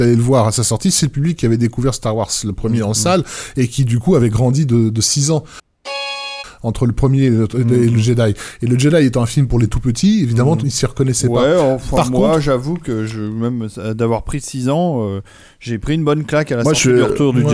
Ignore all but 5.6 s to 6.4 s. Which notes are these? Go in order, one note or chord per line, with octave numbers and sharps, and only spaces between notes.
C#5 G#5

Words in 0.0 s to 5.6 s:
allé le voir à sa sortie c'est le public qui avait découvert Star Wars le premier Mm. en salle et qui du coup avait grandi de, de 6 ans